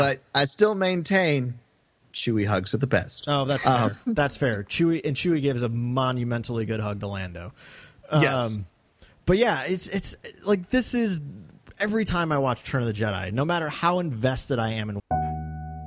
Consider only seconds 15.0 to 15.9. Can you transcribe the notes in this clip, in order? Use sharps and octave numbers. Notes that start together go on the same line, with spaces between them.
D#2 F#5